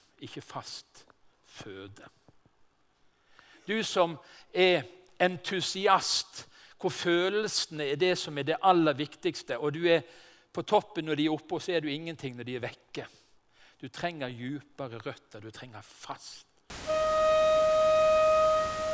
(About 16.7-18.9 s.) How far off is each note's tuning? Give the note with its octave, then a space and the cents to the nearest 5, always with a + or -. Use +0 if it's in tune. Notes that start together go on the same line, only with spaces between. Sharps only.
D#5 +10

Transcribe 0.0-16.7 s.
ikke fast føde. Du som er entusiast, hvor følelsene er det som er det aller viktigste, og du er på toppen når de er oppe, og så er du ingenting når de er vekke. Du trenger djupere røtter, du trenger fast